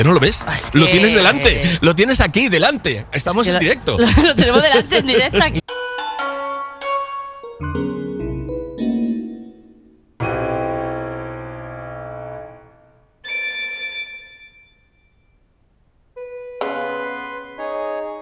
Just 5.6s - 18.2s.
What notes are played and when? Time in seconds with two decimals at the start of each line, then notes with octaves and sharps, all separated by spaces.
5.68 B4
5.98 A5
6.19 C#4
6.81 C#5
7.43 A#4
7.60 E2 D3 D4 C6 F#6
7.75 F#3 B3 C#4 G#4 A#4
8.19 A#1 C3 D#4 E4
8.49 B4
8.78 A3 A#3 C#4 D#4 E4 F#4
10.20 B1 E3 C4 F#4 G4 D#7
13.25 A6 D7
16.17 B4
16.61 C#3 B3 B4 C6
17.58 D#4 G#4 C#5